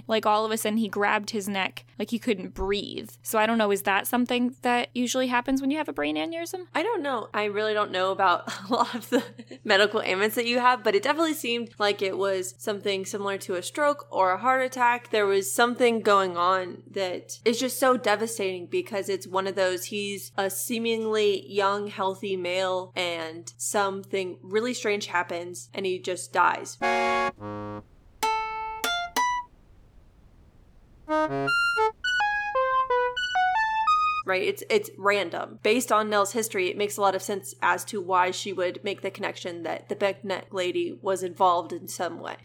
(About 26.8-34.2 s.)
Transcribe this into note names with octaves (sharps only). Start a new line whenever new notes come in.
A#3 F#4 C#5 F5 F#5 G#5
G#2
A4
F5
B5
D#4
C#3
F6
A4
F#6
G#5
C5
B4
F#6
F#5
A5
D#6